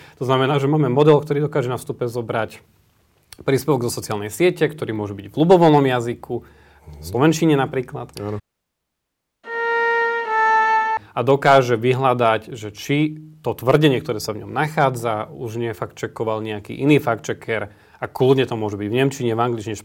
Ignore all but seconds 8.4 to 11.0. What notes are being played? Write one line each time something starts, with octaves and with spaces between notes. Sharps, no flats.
A#4
A4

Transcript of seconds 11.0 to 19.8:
a dokáže vyhľadať, že či to tvrdenie, ktoré sa v ňom nachádza, už nie fakt čekoval nejaký iný fakt checker a kľudne to môže byť v Nemčine, v Angličtine, v